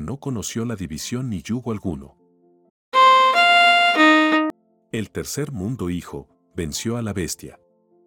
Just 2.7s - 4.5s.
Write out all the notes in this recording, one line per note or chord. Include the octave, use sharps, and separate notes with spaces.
C5
F5
D#4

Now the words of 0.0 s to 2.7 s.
no conoció la división ni yugo alguno.